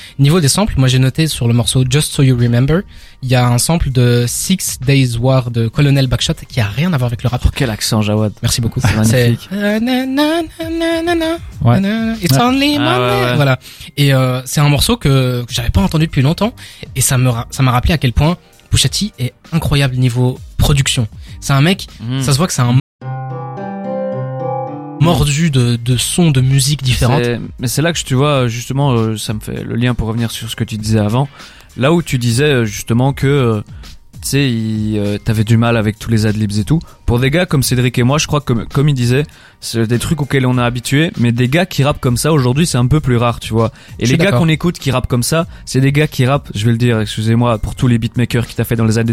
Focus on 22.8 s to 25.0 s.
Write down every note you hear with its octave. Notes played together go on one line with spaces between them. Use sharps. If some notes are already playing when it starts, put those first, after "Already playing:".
C3
E3
G3
C4
C3
E3
D3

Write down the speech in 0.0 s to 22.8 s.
Niveau des samples, moi j'ai noté sur le morceau Just So You Remember, il y a un sample de Six Days War de Colonel Backshot qui a rien à voir avec le rap. Oh, quel accent, Jawad. Merci beaucoup. C'est magnifique. Ouais. It's Ouais. only Ah, Monday. ouais, ouais. Voilà. Et euh, c'est un morceau que, que j'avais pas entendu depuis longtemps et ça me ça m'a rappelé à quel point Pusha T est incroyable niveau production. C'est un mec, Mhm. ça se voit que c'est un Mhm.